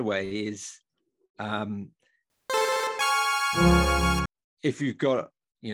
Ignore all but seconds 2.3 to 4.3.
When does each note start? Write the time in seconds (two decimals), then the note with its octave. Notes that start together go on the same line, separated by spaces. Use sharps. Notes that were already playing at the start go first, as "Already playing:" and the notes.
2.50 A4 C5
2.99 G#5 C#6 F6
3.56 C#2 F3